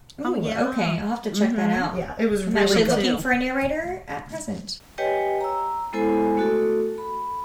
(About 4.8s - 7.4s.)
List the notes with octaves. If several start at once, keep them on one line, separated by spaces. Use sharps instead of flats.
G4 B4 C#5 D#5 G5 G#5
A#5 E6
G#3 B3 E4 A4 C5 G#5
A3 F#4 A4
B5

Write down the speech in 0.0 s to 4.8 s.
Oh yeah. Okay, I'll have to check that out. Yeah, it was I'm really actually good. looking for a narrator at present.